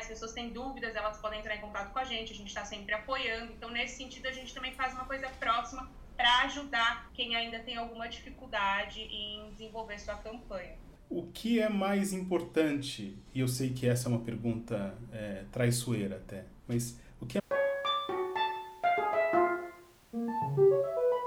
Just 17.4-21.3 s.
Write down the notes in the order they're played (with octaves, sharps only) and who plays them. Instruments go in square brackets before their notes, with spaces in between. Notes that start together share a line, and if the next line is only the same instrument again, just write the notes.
[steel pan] C#5
D6
F#4
A5
F5
G#4
E5
F4
[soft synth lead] A#3
A5
C#3
G4
C#5
E5
B4
B5